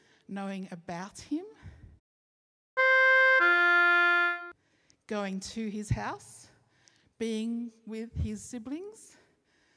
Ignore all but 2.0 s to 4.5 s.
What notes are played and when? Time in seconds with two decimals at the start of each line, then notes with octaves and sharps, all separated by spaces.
2.78 C5
3.40 F4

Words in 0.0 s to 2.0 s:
knowing about him